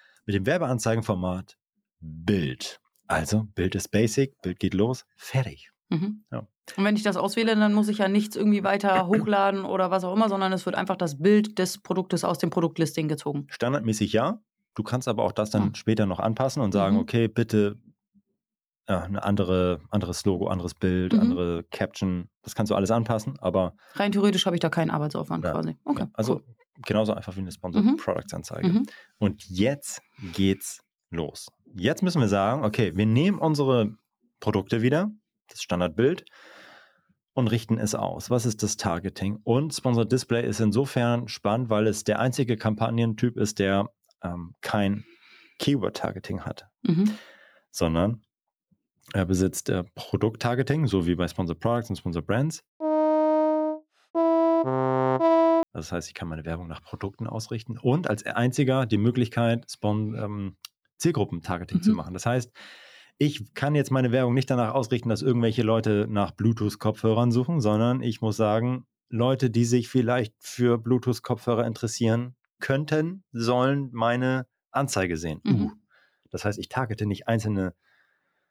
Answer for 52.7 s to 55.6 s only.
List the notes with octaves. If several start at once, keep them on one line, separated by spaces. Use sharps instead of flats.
D#4
E4
C3
E4